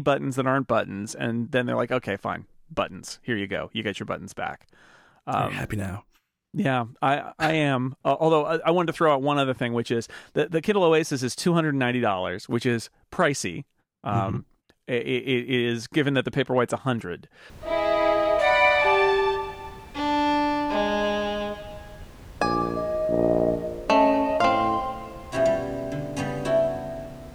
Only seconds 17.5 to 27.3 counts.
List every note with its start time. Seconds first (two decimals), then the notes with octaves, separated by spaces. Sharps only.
17.66 E4 G#4 D#5
18.39 D5 F#5 B5
18.82 G4 A5
19.95 D4
20.70 G#3
22.41 A#1 G#5 D6
22.75 D#5
23.08 A#1
23.90 A3 C#4 D#5
24.40 A2 C4 F5 C6
25.32 B2 F3 G3 C#4 E4 F#4
25.45 G3
25.92 D3
26.16 C#3 G3 B3 C#4
26.45 E4 F#4 A4 G5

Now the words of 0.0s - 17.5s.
buttons that aren't buttons, and then they're like, okay, fine, buttons, here you go, you get your buttons back. Um, happy now. Yeah, I I am. Uh, although I, I, wanted to throw out one other thing, which is the the Kindle Oasis is two hundred and ninety dollars, which is pricey. Um, mm-hmm it, it is given that the Paperwhite's 100.